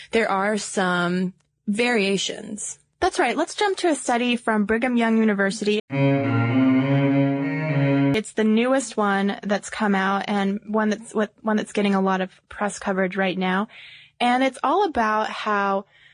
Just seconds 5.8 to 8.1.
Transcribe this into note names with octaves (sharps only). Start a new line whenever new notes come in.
C#3
A#2
C3
C#3
C#3
D#3
C#3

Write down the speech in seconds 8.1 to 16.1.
It's the newest one that's come out and one that's one that's getting a lot of press coverage right now. And it's all about how